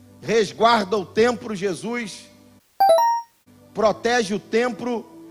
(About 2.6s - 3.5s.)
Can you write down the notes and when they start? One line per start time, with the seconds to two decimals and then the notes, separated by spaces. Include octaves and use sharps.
2.80 G5
2.89 E5
2.98 A#5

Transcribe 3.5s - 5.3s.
protege o templo